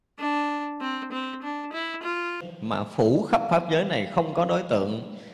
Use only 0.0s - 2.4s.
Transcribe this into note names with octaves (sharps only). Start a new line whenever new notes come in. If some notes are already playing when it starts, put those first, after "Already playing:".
D4
C4
C4
D4
E4
F4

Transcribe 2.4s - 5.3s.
mà phủ khắp pháp giới này không có đối tượng.